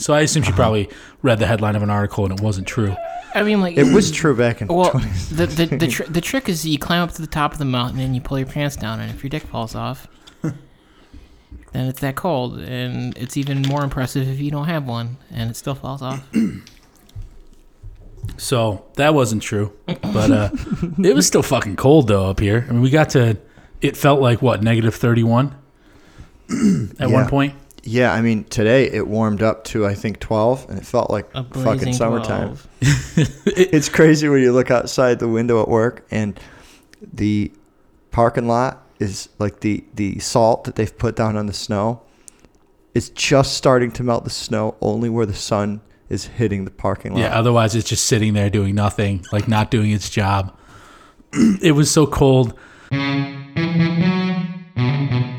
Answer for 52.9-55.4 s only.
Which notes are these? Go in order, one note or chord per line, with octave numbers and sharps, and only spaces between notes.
C#3
E3
E3
F#3
B2
C#3
B2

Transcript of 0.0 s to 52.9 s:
So I assume Uh-huh. she probably read the headline of an article and it wasn't true. I mean, like It was true back in Well, the the the, tr- the trick is you climb up to the top of the mountain and you pull your pants down, and if your dick falls off, then it's that cold, and it's even more impressive if you don't have one and it still falls off. So that wasn't true. But uh it was still fucking cold though up here. I mean we got to it felt like what, negative thirty one at one point. Yeah, I mean, today it warmed up to, I think, 12, and it felt like fucking summertime. 12. it's crazy when you look outside the window at work and the parking lot is like the the salt that they've put down on the snow is just starting to melt the snow only where the sun is hitting the parking lot. Yeah, otherwise it's just sitting there doing nothing, like not doing its job. it was so cold